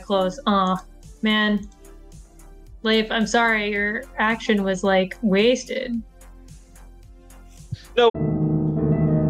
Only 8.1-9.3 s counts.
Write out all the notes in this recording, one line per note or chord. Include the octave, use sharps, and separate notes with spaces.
E1 D#2 D#3 A3 E5
E1 D#2 D#3 A3 E5
E5
D#5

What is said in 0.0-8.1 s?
close. Aw, man. Leif, I'm sorry. Your action was like wasted. No